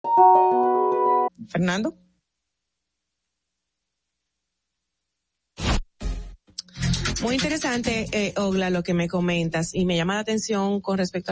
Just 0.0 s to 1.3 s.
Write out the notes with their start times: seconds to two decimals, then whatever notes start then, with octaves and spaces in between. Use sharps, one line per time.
0.04 A#5
0.17 F#4
0.35 D#5
0.51 B3
0.63 B4
0.75 G#4
0.92 B4
1.06 B5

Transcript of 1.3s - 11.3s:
Fernando. Muy interesante, eh, Ogla, lo que me comentas y me llama la atención con respecto